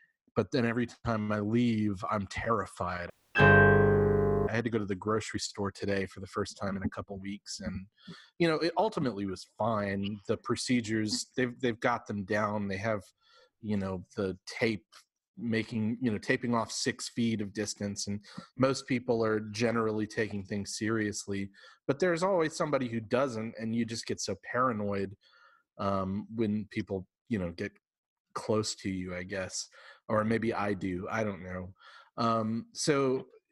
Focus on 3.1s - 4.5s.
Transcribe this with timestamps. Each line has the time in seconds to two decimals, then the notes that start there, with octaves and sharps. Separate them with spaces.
3.35 G1 C4 G#4 G6 G#6 E7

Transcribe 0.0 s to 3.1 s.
but then every time i leave i'm terrified.